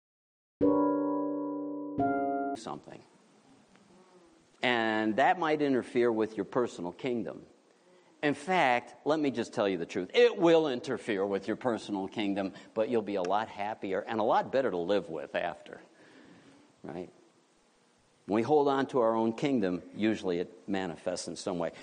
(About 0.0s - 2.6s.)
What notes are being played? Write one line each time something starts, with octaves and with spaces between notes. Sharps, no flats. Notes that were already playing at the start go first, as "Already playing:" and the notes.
D4 G4 A#4 B4 C#5
C#4 G#4 F5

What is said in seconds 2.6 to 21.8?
something. And that might interfere with your personal kingdom in fact, let me just tell you the truth. It will interfere with your personal kingdom, but you'll be a lot happier and a lot better to live with after. Right? When we hold on to our own kingdom, usually it manifests in some way.